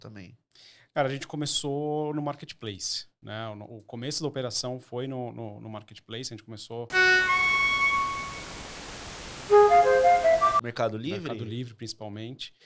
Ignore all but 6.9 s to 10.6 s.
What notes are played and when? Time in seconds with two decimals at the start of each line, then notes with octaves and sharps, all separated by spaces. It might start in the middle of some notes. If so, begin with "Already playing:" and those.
6.94 F#4
7.29 C#6
9.50 G#4
9.69 F5
9.84 C5
10.03 F5
10.23 E5
10.41 D6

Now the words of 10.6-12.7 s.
Mercado Livre? Mercado Livre, principalmente.